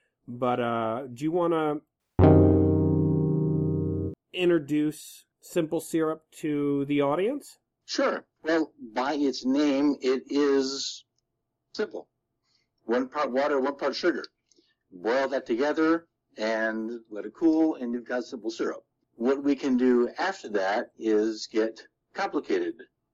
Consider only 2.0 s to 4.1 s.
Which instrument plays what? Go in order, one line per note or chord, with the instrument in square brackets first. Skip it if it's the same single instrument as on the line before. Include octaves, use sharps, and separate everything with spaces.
[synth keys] F#2 C3 D#3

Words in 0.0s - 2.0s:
But uh, do you want to